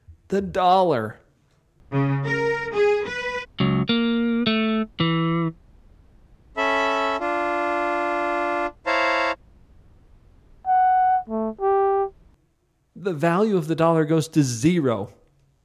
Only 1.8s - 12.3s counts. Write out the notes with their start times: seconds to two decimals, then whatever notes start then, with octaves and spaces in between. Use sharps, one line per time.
1.91 C#3
2.25 A#4
2.73 G#4
3.05 B4
3.60 C#2 F#3
3.89 A#3
4.47 A3
5.00 E3
6.57 C#4 A4 E5 B5
7.20 D4 F4
8.87 E4 C5 C#5 F5 A5 A#5
10.67 F#5
11.29 A3
11.61 G4